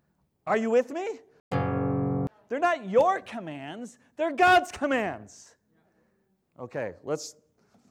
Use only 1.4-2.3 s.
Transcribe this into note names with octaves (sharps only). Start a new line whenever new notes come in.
F#1 A#2 C#4